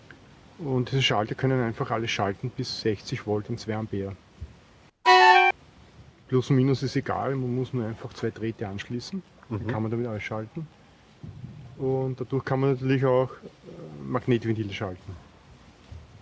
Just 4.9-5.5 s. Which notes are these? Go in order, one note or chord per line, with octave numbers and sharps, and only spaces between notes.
F#4 B5
A5
G5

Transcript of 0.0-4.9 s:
Und diese Schalter können einfach alles schalten bis 60 Volt und 2 Ampere.